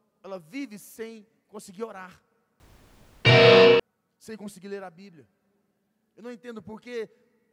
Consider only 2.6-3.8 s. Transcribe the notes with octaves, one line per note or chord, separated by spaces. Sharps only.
B2 A#4 E5